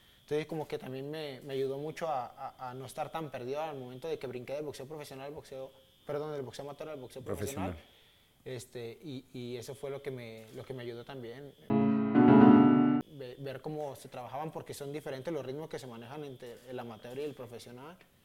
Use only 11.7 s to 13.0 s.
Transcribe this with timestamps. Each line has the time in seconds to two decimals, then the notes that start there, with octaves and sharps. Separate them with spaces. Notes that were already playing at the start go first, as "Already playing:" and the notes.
Already playing: A2 C#3
12.15 B2 D3
12.28 A2 C#3
12.40 B2 D3